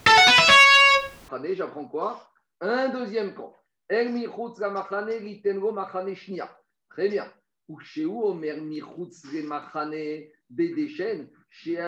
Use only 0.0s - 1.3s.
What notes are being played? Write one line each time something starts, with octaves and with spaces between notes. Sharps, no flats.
A4
F#5
B4
E5
C#5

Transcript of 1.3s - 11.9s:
j'apprends quoi? Un deuxième camp. El Michutz Très bien. Omer Michutz Bedeshen, Ten